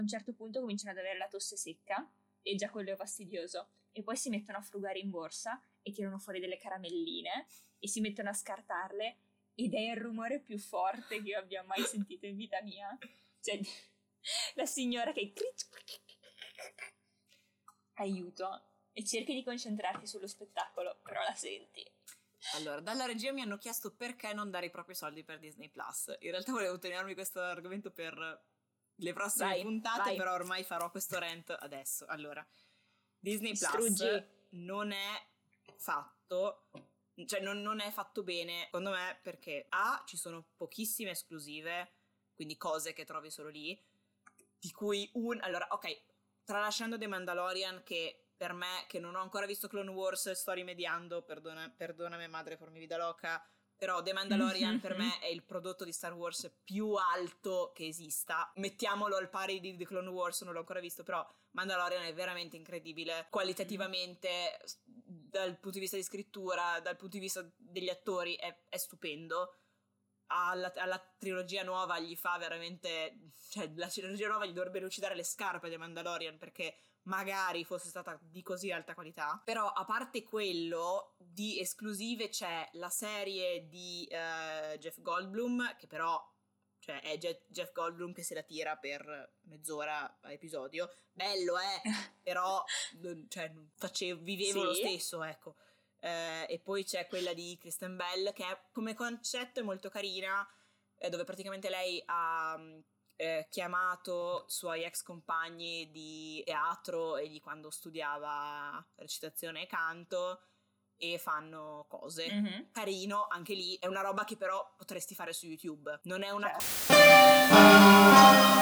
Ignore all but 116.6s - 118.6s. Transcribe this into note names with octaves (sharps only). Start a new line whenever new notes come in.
C4 D5
G2 G3
C4 D#5